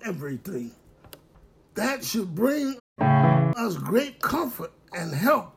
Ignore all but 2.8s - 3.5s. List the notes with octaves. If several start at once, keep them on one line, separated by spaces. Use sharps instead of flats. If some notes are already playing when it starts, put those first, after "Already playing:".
A2 C#3
E3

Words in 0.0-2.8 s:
everything. That should bring